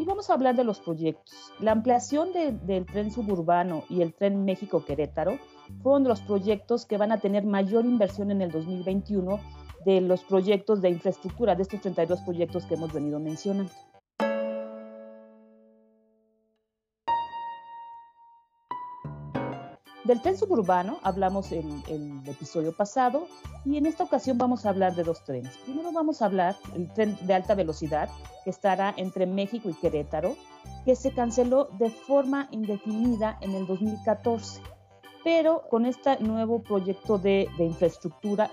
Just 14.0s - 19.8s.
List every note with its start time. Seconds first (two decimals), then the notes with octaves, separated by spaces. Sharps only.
14.20 A3 C#5
17.08 A#5
18.71 B5
19.05 D2
19.35 C#2 C3 A3 B3 D#4 C#5
19.52 F5